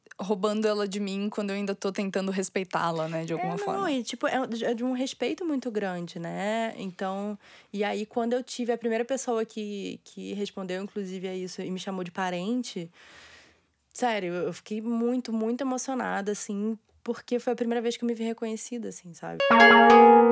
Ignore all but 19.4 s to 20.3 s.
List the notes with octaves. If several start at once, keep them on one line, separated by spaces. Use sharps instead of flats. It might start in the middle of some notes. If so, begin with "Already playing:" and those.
Already playing: C#5
A#3
G#4
A#3
B3